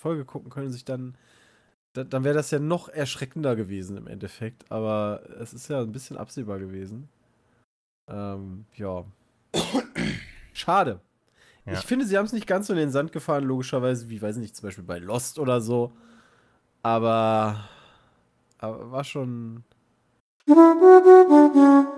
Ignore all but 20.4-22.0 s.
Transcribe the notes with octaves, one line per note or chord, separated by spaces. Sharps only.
D4
E4
F#4
F#4
D4
C#4